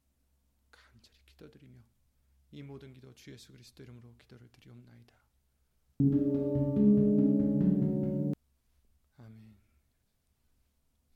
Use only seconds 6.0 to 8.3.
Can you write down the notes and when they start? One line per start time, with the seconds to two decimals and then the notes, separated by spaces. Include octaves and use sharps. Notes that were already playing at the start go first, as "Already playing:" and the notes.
Already playing: C#3
6.12 D4
6.35 D4
6.55 C#3
6.76 G#3
6.97 D3
7.18 C#4
7.40 D3
7.61 F#3
7.82 D3
8.03 D3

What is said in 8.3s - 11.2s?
아멘.